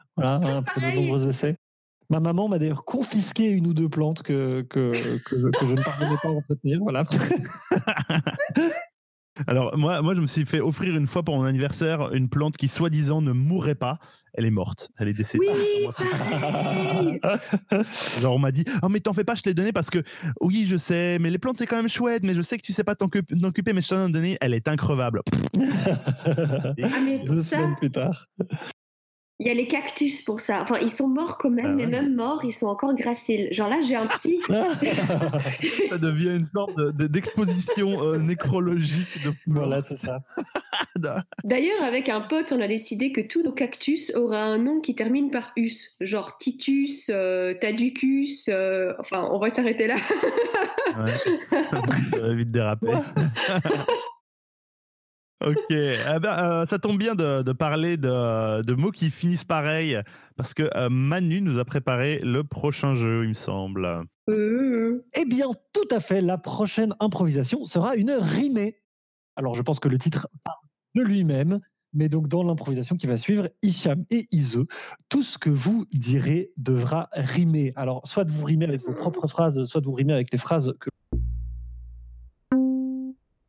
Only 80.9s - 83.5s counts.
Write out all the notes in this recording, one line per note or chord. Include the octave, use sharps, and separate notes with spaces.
A#1
C4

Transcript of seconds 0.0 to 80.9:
Voilà, hein, pour de nombreux essais. Ma maman m'a d'ailleurs confisqué une ou deux plantes que, que, que, je, que je ne parvenais pas à entretenir. Voilà. Alors moi, moi, je me suis fait offrir une fois pour mon anniversaire une plante qui soi-disant ne mourrait pas. Elle est morte. Elle est décédée. Oui, Genre on m'a dit oh mais t'en fais pas je te l'ai donné parce que oui je sais mais les plantes c'est quand même chouette mais je sais que tu sais pas t'en occup- t'en occuper mais je t'en ai donné elle est increvable Ah mais Deux ça, semaines plus tard. Il y a les cactus pour ça. Enfin, ils sont morts quand même, Ah mais même morts, ils sont encore graciles. Genre là, j'ai un petit... ça devient une sorte de- de- d'exposition euh, nécrologique de voilà, c'est ça. D'ailleurs, avec un pote, on a décidé que tous nos cactus auraient un nom qui termine par us. Genre Titus, euh, Taducus, euh, enfin, on va s'arrêter là. Ouais. ça va vite déraper Ok, Ah ben, euh, ça tombe bien de, de parler de, de mots qui finissent pareil, parce que euh, Manu nous a préparé le prochain jeu, il me semble. Euh, Eh bien, tout à fait. La prochaine improvisation sera une rimée. Alors, je pense que le titre parle de lui-même, mais donc dans l'improvisation qui va suivre, Hicham et Ise, tout ce que vous direz devra rimer. Alors, soit vous rimez avec vos propres phrases, soit vous rimez avec les phrases que